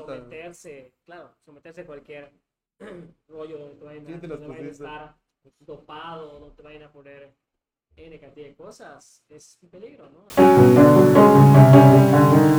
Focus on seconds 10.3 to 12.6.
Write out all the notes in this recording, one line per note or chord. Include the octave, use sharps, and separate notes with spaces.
F#3 C#4
B2
D3 D4
F#3
G#3 C#4
C#3
C3 C#4
G3 C#4
G3
D3
D#3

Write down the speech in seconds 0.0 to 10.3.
puta. someterse, claro, someterse a cualquier rollo donde te vayan, Sí, a, te donde vayan a estar dopado, donde te vayan a poner N cantidad de cosas, es un peligro, ¿no?